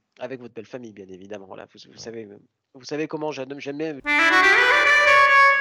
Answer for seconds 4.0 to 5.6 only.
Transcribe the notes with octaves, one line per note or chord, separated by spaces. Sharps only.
D4
E4
F#4
G4
B4
D5
D5
C#5
C#5